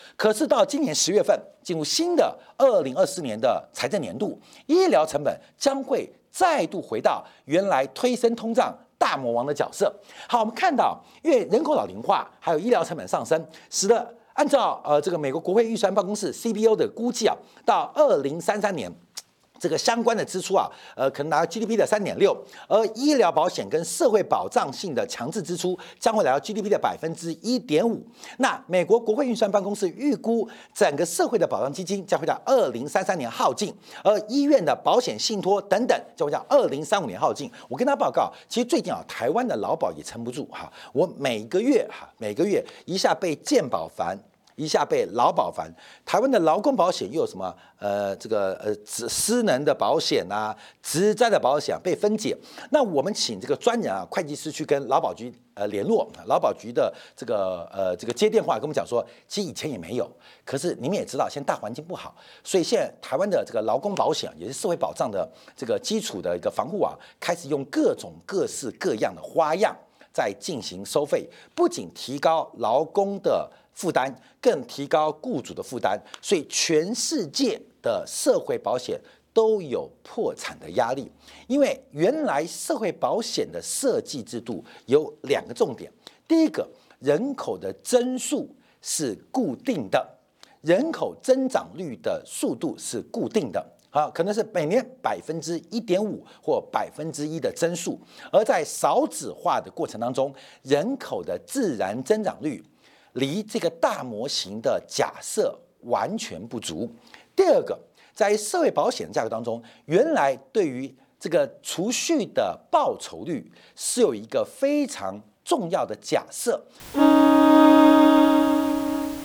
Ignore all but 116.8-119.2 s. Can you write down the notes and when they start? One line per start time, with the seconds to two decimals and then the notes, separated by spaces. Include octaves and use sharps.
116.95 C#4 D#4